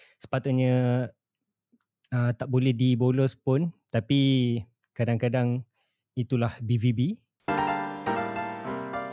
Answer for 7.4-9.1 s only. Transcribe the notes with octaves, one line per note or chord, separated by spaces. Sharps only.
D3 G3 A#3 F5 A5
G5 A#5
F5 A5
A2 G3 A#3 G5 A#5
F5 A5
F5 A5
C3 G3 A#3
D5 F5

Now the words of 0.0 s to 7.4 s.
sepatutnya uh, tak boleh dibolos pun tapi kadang-kadang itulah BVB